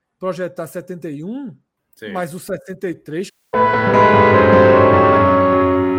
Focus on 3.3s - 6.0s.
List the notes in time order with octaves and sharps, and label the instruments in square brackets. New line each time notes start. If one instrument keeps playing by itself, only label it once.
[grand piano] A2 A3 [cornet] B4
[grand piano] A2 A3
G3
[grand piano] G#2 G#3 [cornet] B4
[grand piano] G2 G3
[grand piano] F#2 F#3 [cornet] C5
[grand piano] G2 G3
[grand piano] G#2 G#3 [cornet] C#5
[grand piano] G2 G3
F#2 F#3
F#2 F#3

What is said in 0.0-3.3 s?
projetar 71, Sim. mas o 73